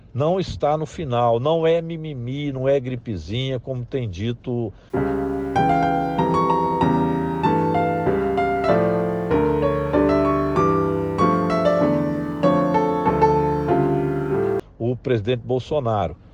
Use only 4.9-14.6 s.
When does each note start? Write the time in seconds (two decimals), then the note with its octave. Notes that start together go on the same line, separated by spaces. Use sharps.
4.93 C#2 C#3 G3
5.56 C#2 C#3 E3 G5
5.69 F5
5.83 G5
6.18 F2 E3 G3 A#5
6.34 C#6
6.50 A#5
6.81 E2 C#3 G3 A#5
7.43 G2 E3 A3 A5
7.74 F5
8.06 C#2 C#3 G3
8.37 F5
8.64 E5
8.68 A2 F3 A3 D5
9.31 D2 D3 A3 A#4
9.62 C#5
9.93 D2 D3 G3 D5
10.09 E5
10.25 C#6
10.56 G2 E3 G3 D6
11.18 G2 F3 A3 C#6
11.50 E5
11.65 D5
11.81 E2 D3 A3
12.43 F2 D3 F3 A3 C#5
12.74 A4
13.06 D2 D3 F3 A3 A4
13.22 A4
13.68 D2 C#3 G3 F4
14.31 A2 G3